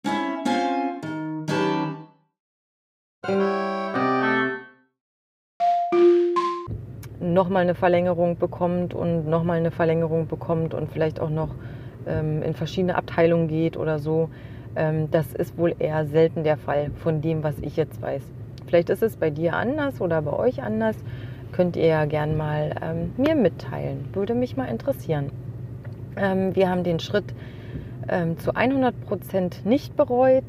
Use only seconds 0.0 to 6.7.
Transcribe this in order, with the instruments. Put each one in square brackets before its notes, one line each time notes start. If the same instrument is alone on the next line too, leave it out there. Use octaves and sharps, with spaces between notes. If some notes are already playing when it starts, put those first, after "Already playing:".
[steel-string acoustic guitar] C4 C#4 E4 E5
C4 C#4 F4 C5 F5 G#5
D#3
D#3 F#3 C#4 G4 B4 A5
[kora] G3 F#5 [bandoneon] C5 F6
[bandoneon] E4 C#5 G5
[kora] C3 F#5 [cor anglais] G4 [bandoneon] D5 D#5
[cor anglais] A3
[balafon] F5
F4
C6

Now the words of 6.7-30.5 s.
nochmal eine Verlängerung bekommt und nochmal eine Verlängerung bekommt und vielleicht auch noch ähm, in verschiedene Abteilungen geht oder so. Ähm, das ist wohl eher selten der Fall von dem, was ich jetzt weiß. Vielleicht ist es bei dir anders oder bei euch anders. Könnt ihr ja gern mal ähm, mir mitteilen. Würde mich mal interessieren. Ähm, wir haben den Schritt ähm, zu 100 Prozent nicht bereut.